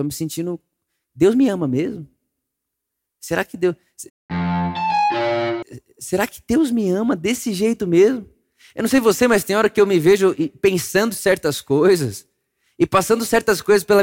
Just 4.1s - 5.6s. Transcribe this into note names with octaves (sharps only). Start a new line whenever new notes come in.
F2
A5
G#5
F4 D5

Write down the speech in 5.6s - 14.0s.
será que Deus me ama desse jeito mesmo? Eu não sei você, mas tem hora que eu me vejo pensando certas coisas e passando certas coisas pela